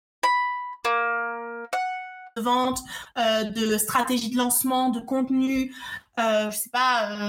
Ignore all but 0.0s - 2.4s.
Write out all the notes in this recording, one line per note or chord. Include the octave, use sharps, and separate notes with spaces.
B5
A#3
F#5